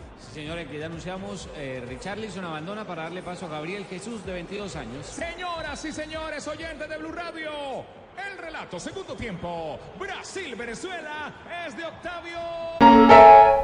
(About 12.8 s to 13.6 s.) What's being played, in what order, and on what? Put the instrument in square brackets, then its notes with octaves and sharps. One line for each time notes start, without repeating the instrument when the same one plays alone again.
[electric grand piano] A#3 C#4 A#5 [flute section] A4
[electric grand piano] A4 A#4 E5 [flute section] C#5 G#5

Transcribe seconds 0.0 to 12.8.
Sí, señor, en que ya anunciamos, eh, Richarlison abandona para darle paso a Gabriel Jesús, de 22 años. Señoras y señores, oyentes de Blue Radio, el relato, segundo tiempo. Brasil-Venezuela es de Octavio